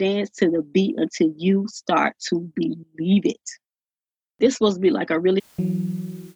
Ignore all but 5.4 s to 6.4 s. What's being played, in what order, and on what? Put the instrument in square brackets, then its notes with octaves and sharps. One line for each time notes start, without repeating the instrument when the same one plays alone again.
[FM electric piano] E3 F#3